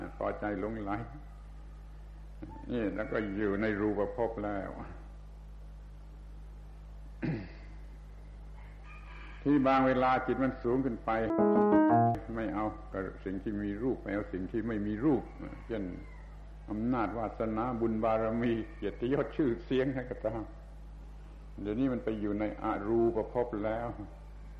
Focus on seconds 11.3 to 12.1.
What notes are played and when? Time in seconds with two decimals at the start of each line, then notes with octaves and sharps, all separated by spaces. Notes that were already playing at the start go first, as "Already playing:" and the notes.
Already playing: E4
11.38 G#3
11.55 G#3
11.72 D#4
11.89 A#2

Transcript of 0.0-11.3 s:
พอใจลงไหลนี่แล้วก็อยู่ในรูปภพแล้วที่บางเวลาจิตมันสูงขึ้นไป